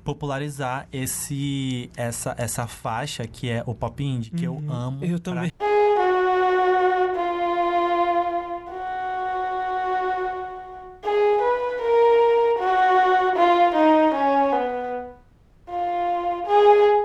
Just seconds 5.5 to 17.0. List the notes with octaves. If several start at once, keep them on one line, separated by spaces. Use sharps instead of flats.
G#4
F#4
F4
F#4
G#4
B4
A#4
F#4
F4
D#4
C#4
B3
F4
G#4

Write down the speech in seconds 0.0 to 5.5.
popularizar esse essa, essa faixa que é o pop indie, que eu Uhum. amo Eu pra também.